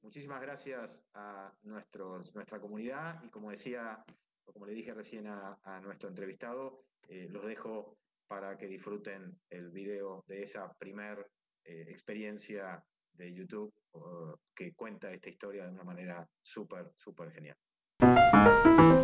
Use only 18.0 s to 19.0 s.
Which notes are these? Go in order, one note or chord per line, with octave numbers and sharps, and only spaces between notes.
B2
F5
G#2
A#4
E4
E3
C4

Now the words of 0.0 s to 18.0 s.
Muchísimas gracias a nuestros, nuestra comunidad y como decía como le dije recién a, nuestro entrevistado, eh, los dejo para que disfruten el video de esa primer eh, experiencia de YouTube que cuenta esta historia de una manera súper, súper genial.